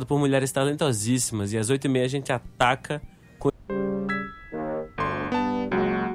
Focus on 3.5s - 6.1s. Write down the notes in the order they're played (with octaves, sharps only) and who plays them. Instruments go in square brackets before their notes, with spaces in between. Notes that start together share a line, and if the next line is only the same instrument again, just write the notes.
[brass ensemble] C#3 G3 [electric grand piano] C5
[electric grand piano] E6 G#6 B6
[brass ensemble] D#2
[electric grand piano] G1 C6 [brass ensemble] D2
[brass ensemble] G2 [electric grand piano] B3 A5
[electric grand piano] C#2 G#3 [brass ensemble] F#3 A#3 F#4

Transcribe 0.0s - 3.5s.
por mulheres talentosíssimas. E às 8h30 a gente ataca com